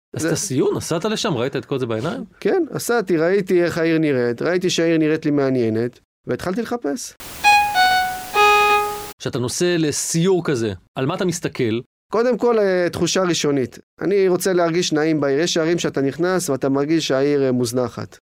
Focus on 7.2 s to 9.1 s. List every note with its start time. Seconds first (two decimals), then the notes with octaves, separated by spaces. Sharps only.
7.44 G#5
7.75 F#5
8.35 G#4